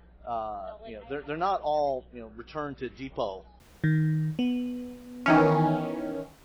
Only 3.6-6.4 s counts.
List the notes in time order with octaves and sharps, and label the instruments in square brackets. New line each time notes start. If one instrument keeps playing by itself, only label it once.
[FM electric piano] D#3
B3
[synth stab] D#3 E3 C#4